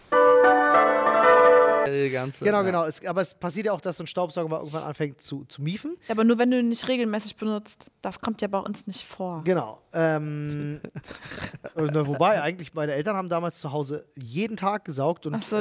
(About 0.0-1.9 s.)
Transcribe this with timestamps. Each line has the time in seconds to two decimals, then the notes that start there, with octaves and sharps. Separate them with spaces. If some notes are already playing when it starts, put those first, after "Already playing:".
0.12 D4 B4 D5
0.43 D4 D5 F#5
0.74 A3 C5 E5
1.06 A3 D5
1.14 E5
1.23 B4 D5
1.37 D4
1.68 A3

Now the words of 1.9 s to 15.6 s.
er die ganze. Genau, ja. genau. Es, aber es passiert ja auch, dass so ein Staubsauger mal irgendwann anfängt zu, zu miefen. Aber nur wenn du ihn nicht regelmäßig benutzt. Das kommt ja bei uns nicht vor. Genau. Ähm, äh, na, wobei, eigentlich, meine Eltern haben damals zu Hause jeden Tag gesaugt und Ach so,